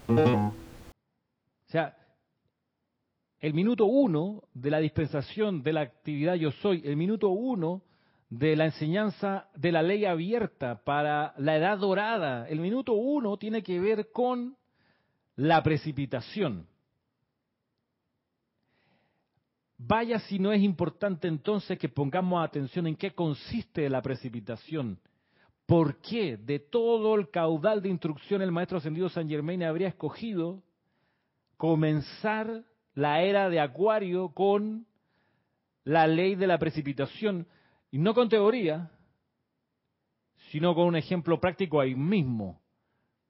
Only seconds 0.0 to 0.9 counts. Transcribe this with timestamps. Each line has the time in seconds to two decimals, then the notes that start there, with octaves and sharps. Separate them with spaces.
0.09 A#2
0.17 D#3
0.25 B2
0.33 G#2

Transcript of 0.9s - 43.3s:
O sea, el minuto uno de la dispensación de la actividad yo soy, el minuto uno de la enseñanza de la ley abierta para la edad dorada, el minuto uno tiene que ver con la precipitación. Vaya si no es importante entonces que pongamos atención en qué consiste la precipitación. ¿Por qué de todo el caudal de instrucción el maestro ascendido San Germain habría escogido comenzar la era de Acuario con la ley de la precipitación? Y no con teoría, sino con un ejemplo práctico ahí mismo.